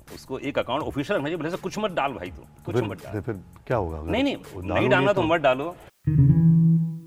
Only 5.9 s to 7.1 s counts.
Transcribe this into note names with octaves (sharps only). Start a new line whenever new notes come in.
D#3
C#3
E3